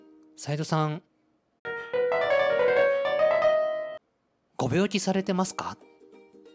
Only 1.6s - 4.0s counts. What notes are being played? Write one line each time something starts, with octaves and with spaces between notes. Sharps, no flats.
A#4
B4
E5
D5
C#5
D5
A#4
B4
C5
C#5
D5
D#5
E5
D#5